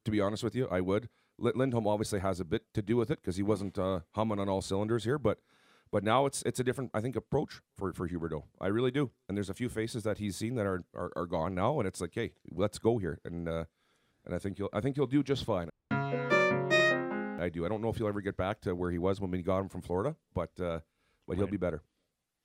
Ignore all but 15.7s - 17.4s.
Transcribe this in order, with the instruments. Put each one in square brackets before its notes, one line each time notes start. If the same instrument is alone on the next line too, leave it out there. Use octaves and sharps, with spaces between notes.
[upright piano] C#3
B3
[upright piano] F#3 [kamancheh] D5
[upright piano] C#3
[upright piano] F3 [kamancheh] D#5
[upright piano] C4
G#3